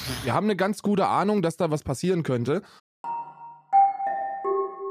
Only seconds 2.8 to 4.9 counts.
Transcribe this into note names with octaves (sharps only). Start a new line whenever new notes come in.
A#5
G5
E5
G4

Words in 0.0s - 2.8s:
wir haben eine ganz gute Ahnung, dass da was passieren könnte,